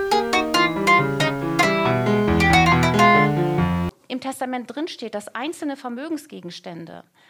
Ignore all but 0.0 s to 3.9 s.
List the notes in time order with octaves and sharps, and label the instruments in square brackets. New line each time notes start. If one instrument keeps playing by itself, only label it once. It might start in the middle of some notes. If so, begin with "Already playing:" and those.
Already playing: [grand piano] G4
[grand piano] A#3 [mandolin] G#4
[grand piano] D#4 [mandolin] F#4
[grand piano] E3 [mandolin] F4
[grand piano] G3
[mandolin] F4
[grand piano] C#3
[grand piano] C#3 [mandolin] D#4
[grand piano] E3
[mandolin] F4
[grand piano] G3 [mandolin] E4
[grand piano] B2
G#3
E2
[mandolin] G4
[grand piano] E2 [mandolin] F#4
[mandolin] F4
[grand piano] B2
[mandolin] E4
[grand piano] G#3
[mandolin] F4
[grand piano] D3
F3
F2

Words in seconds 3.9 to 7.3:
im Testament drinsteht, dass einzelne Vermögensgegenstände